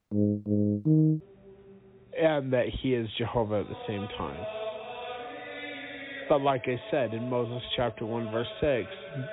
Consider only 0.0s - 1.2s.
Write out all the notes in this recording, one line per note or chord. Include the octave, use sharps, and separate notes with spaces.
G#2
G#2
D#3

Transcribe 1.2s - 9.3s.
and that he is Jehovah at the same time. But like I said in Moses chapter 1 verse 6,